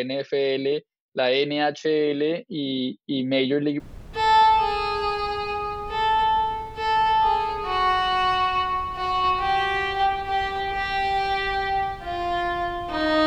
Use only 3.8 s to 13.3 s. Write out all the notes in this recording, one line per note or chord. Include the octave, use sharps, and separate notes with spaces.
A4
G#4
A4
A4
G#4
F#4
F#4
G4
G4
G4
F4
D#4